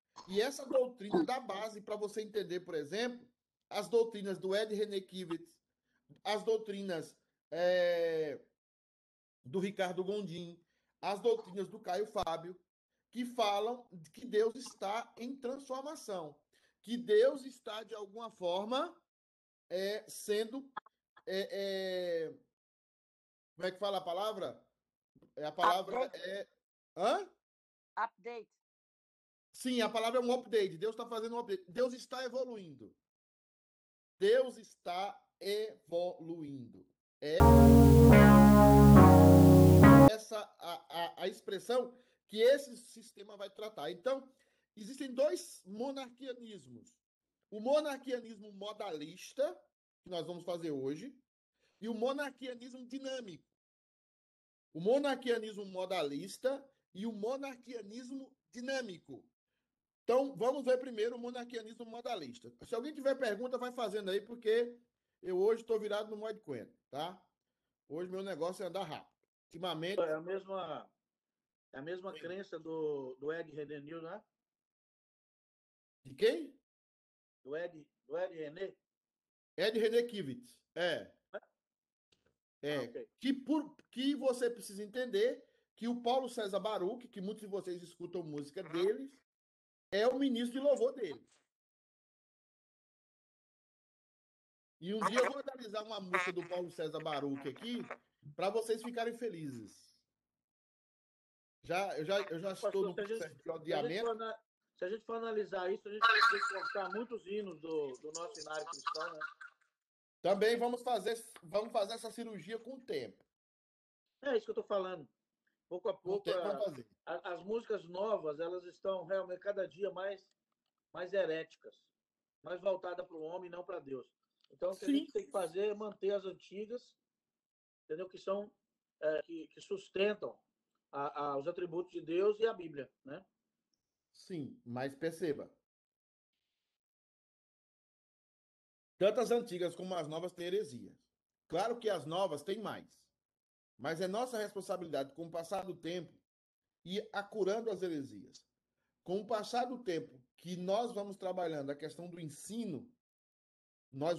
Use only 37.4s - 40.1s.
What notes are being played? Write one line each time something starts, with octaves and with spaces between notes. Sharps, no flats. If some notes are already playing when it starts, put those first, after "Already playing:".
Already playing: D#2 C#3 A#3
C#2 C#3 G#3
F#2 D#3 F#3 C#4
D#2 C#3 G#3 C#4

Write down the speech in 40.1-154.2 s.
essa a, a, a expressão que esse sistema vai tratar. Então, existem dois monarquianismos. O monarquianismo modalista, que nós vamos fazer hoje, e o monarquianismo dinâmico. O monarquianismo modalista e o monarquianismo dinâmico. Então, vamos ver primeiro o monarquianismo modalista. Se alguém tiver pergunta, vai fazendo aí, porque eu hoje estou virado no modo coentro, tá? Hoje meu negócio é andar rápido. Ultimamente, É a mesma, é a mesma crença do, do Ed René Nil, né? de quem? Do Ed, do Ed René? Ed René Kivitz. É. É. Ah, ok. Que, por, que você precisa entender que o Paulo César Baruch, que muitos de vocês escutam música dele, é o ministro de louvor dele. E um dia eu vou analisar uma música do Paulo César Baruch aqui, para vocês ficarem felizes. Já, eu já, eu já estou no a processo de Se a, gente odiamento. se a gente for analisar isso, a gente vai ter que contar muitos hinos do, do nosso cenário cristão, né? Também vamos fazer, vamos fazer essa cirurgia com o tempo. É isso que eu estou falando. Pouco a pouco, a- a- as músicas novas, elas estão realmente cada dia mais, mais heréticas, mais voltadas para o homem e não para Deus. Então, o que a Sim. gente tem que fazer é manter as antigas, entendeu? Que são, é, que, que sustentam a- a- os atributos de Deus e a Bíblia, né? Sim, mas perceba. Tanto as antigas como as novas têm heresias. Claro que as novas têm mais. Mas é nossa responsabilidade, com o passar do tempo, ir acurando as heresias. Com o passar do tempo que nós vamos trabalhando a questão do ensino, nós